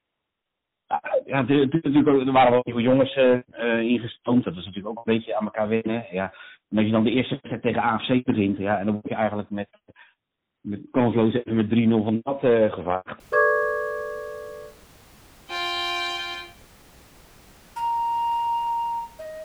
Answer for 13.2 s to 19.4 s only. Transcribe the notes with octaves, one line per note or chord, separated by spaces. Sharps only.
A4 B4 D5 C#6 D6 G#6
F4 G5
A#5
D#5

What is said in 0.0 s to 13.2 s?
Ja, natuurlijk er waren wel nieuwe jongens uh. Dat was natuurlijk ook een beetje aan elkaar winnen. Ja. En als je dan de eerste wedstrijd tegen AFC begint, ja, en dan word je eigenlijk met, met kansloos met 3-0 van dat uh, gevraagd.